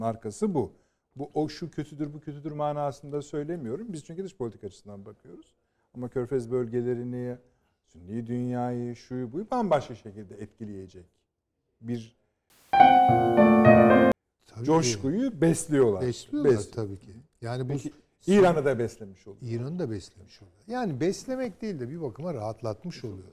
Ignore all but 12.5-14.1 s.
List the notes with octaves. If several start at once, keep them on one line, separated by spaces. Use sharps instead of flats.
G5
C4 F#5
A#2
A3 D5
A#2 D#5
D5
C4 C5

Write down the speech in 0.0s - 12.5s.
arkası bu. Bu o şu kötüdür bu kötüdür manasında söylemiyorum. Biz çünkü dış politika açısından bakıyoruz. Ama Körfez bölgelerini, Sünni dünyayı, şuyu buyu bambaşka şekilde etkileyecek bir